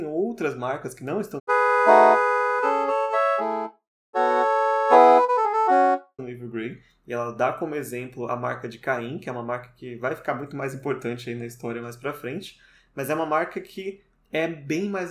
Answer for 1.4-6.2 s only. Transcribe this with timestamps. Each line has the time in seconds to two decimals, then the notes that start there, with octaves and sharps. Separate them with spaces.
1.48 G#4 B4
1.86 A3 D#4 F#4
2.62 C#4 G#4 A4
2.87 A4 C#5
3.13 C#5 E5
3.38 A3 E4 G#4
4.14 B3 F#4 A4 C#5
4.90 B3 E4 G#4 B4
5.29 B4
5.37 A4
5.44 G#4
5.53 A4
5.67 C#4 F#4